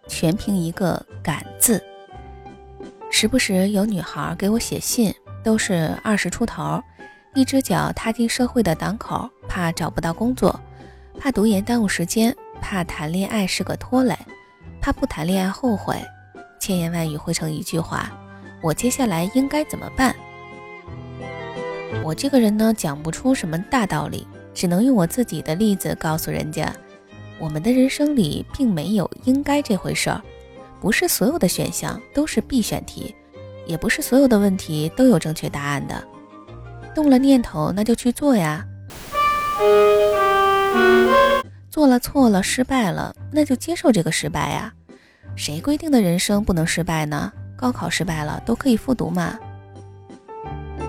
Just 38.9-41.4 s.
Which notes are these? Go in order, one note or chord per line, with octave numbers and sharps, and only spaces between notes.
D5
G#4 D#5
G4
A#3 F#4
C5 C#5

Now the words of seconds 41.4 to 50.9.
做了错了，失败了，那就接受这个失败呀。谁规定的人生不能失败呢？高考失败了都可以复读嘛。